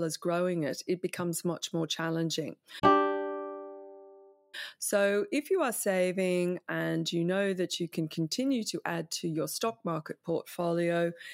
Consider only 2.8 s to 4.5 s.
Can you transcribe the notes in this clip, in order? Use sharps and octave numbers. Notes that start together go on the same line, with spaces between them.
D4 G4